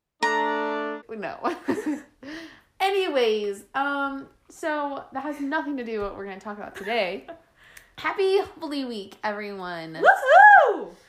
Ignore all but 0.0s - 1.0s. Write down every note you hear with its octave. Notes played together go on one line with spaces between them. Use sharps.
A3 D4 A#5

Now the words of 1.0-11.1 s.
No. Anyways, um, so that has nothing to do with what we're gonna talk about today. Happy Holy Week, everyone. Woohoo!